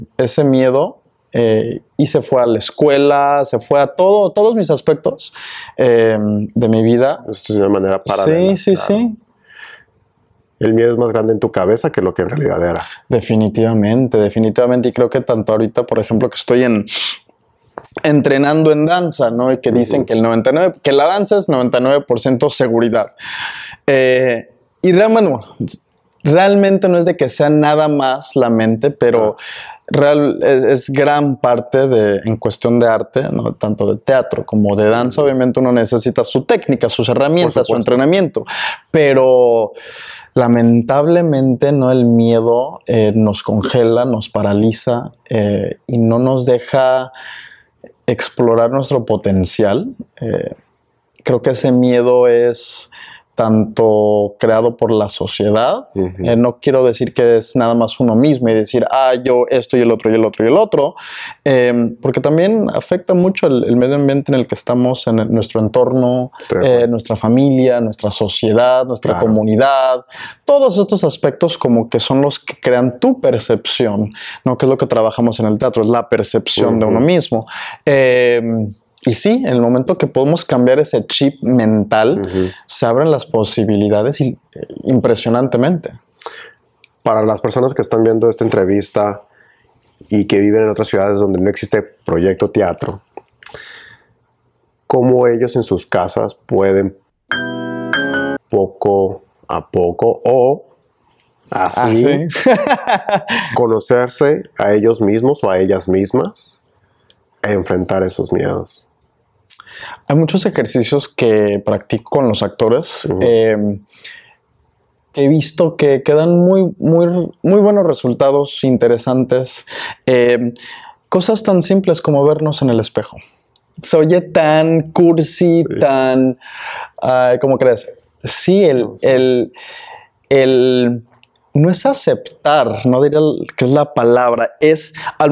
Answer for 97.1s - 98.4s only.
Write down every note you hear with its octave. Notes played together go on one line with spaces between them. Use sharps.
B2 G3 B3 E4 G6
F2 C#3 F3 G#3 C#4 G6
F#6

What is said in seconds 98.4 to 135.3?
poco a poco o así ah, conocerse a ellos mismos o a ellas mismas e enfrentar esos miedos? Hay muchos ejercicios que practico con los actores. Em, he visto que quedan muy, muy, muy buenos resultados interesantes. Em, cosas tan simples como vernos en el espejo. Se oye tan cursi, tan. ¿Cómo crees? Sí, el, el, el no es aceptar, no diría que es la palabra, es al